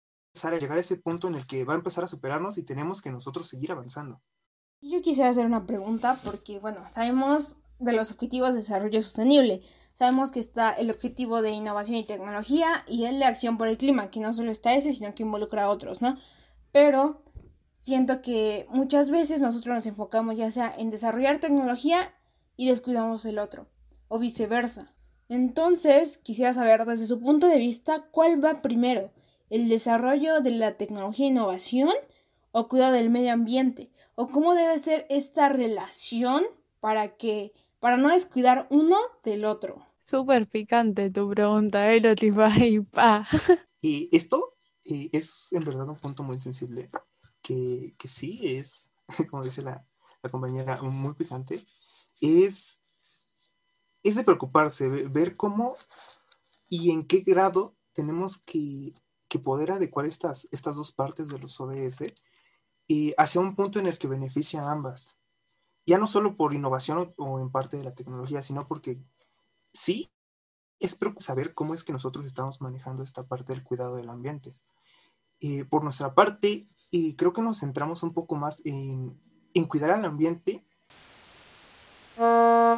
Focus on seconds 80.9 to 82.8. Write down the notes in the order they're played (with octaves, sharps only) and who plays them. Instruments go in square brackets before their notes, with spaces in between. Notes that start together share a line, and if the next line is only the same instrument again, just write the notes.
[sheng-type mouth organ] A#3